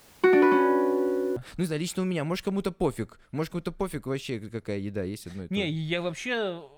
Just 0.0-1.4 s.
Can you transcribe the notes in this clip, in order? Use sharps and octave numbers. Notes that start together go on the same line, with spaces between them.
F#4
D4
B4
C#4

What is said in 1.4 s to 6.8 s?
да. Ну, не знаю, лично у меня. Может, кому-то пофиг. Может, кому-то пофиг вообще, какая еда есть одно и то Не, я вообще...